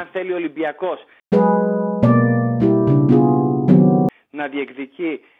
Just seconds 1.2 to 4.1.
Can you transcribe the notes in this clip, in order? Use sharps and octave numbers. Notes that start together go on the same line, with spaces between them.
F#3 G#3 G#4 B4
B2 A#3 D5
G3 E4 G4
C#3 D4
B3 F4 G#4
D#3 F#3 B3 C4 G4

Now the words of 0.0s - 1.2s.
Αν θέλει ο Ολυμπιακός